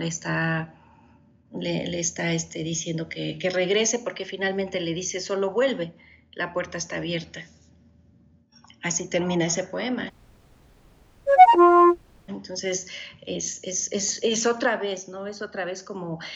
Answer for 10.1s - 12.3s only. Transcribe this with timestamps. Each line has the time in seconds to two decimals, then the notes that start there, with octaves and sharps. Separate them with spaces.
11.27 C#5
11.37 F#5
11.47 A#5
11.56 F4